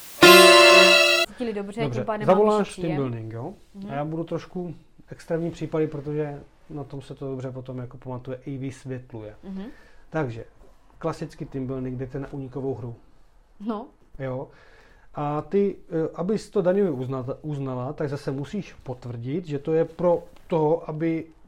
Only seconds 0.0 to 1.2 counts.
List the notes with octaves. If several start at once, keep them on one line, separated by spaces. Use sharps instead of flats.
F#3 F4 D5 E5 C6 E6 F6